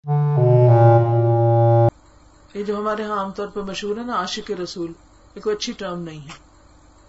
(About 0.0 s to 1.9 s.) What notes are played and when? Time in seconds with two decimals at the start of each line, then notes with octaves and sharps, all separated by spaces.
0.06 D3
0.37 B2
0.68 A#2
0.98 A#2